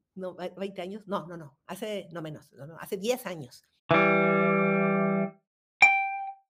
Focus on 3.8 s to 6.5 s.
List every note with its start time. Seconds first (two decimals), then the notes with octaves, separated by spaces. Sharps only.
3.91 E3 G3
5.82 G5